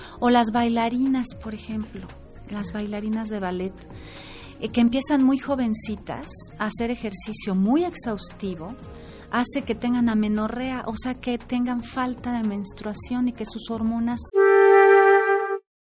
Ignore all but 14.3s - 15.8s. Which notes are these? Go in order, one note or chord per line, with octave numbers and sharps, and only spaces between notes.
G4 A4